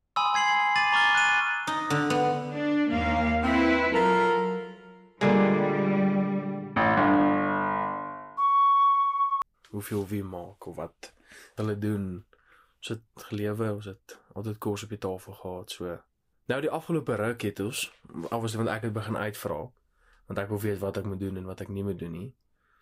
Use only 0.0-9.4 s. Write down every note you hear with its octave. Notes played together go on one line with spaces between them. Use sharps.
G#5 B5 C6 D#6 E6
G#5 G#6 C7 F#7
C7
D6 A6 D#7 F#7
A#5 C#6 D6 F6 G7
F#6 D#7
D#4
D3
B3
D4
D#2 A#3 F5
C4 E4 B4
F#3 F4 A4 A#4
A#2 D3 G3 G#3
A1
G1
C#6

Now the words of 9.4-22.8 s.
hoeveel wie maak of wat hulle doen. Ons het gelewe, ons het altyd kos op die tafel gehad, so. Nou die afgelope ruk het ons, alwas want ek het begin uitvra, want ek wil weet wat ek moet doen en wat ek nie moet doen nie.